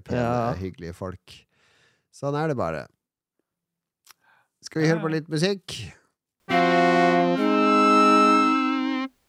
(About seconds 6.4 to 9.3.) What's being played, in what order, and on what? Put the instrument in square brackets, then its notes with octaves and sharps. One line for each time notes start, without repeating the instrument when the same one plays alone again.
[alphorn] F3 [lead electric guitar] C4 [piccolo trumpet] F#4 [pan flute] F5
[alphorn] G#3 [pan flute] D#4 [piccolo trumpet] E6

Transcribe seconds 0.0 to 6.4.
pene, ja. hyggelige folk. Sånn er det bare. Skal vi høre på litt musikk?